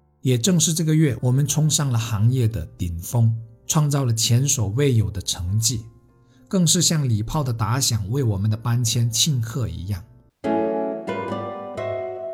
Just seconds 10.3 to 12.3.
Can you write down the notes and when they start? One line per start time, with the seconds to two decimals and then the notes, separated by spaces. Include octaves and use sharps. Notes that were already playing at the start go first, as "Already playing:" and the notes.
10.44 E3 F#3 A3 C#4 G#4
11.07 G3 F4 A#4 B4
11.28 G3 B3 D5
11.77 F#4 C5 D#5 E5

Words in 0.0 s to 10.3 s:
也正是这个月，我们冲上了行业的顶峰，创造了前所未有的成绩，更是像礼炮的打响为我们的搬迁庆贺一样。